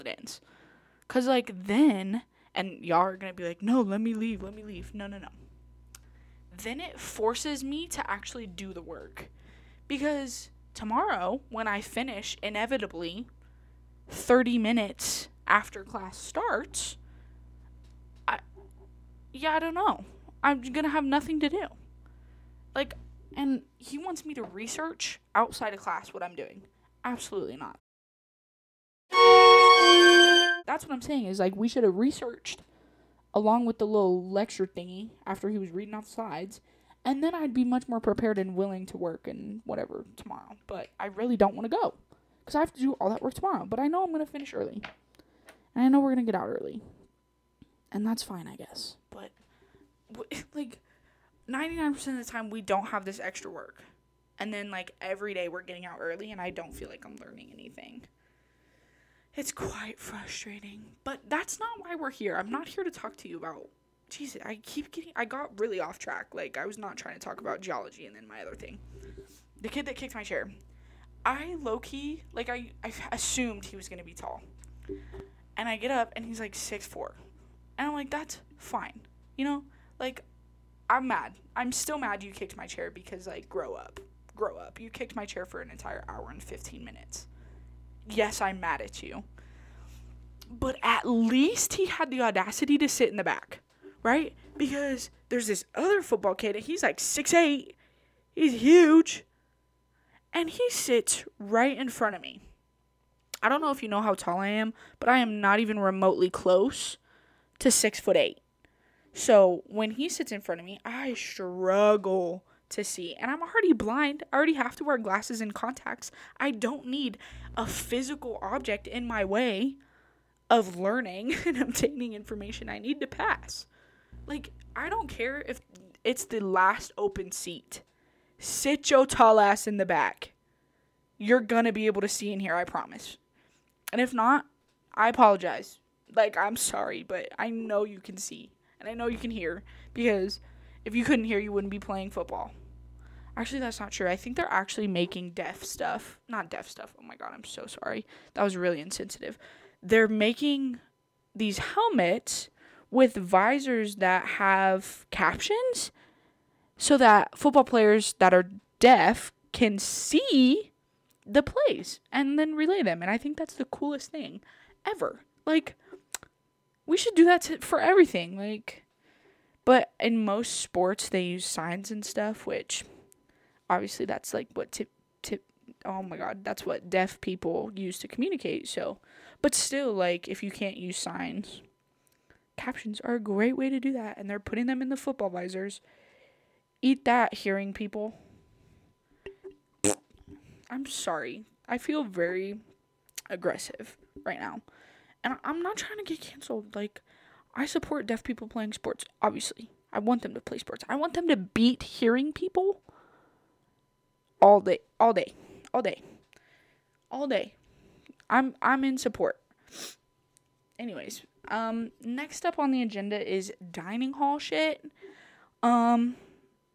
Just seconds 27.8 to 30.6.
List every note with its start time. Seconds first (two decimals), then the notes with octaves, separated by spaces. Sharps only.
29.13 F#4 A#4 C#6
29.78 F4 G6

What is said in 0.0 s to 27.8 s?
it ends? Because, like, then, and y'all are going to be like, no, let me leave, let me leave. No, no, no. Then it forces me to actually do the work. Because tomorrow, when I finish, inevitably, 30 minutes after class starts, I yeah, I don't know. I'm going to have nothing to do. Like and he wants me to research outside of class what I'm doing. Absolutely not.